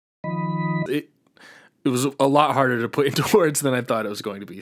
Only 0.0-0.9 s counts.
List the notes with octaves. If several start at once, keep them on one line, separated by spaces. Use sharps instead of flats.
D#3 F3 D#5 B5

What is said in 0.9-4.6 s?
It, it was a lot harder to put into words than I thought it was going to be.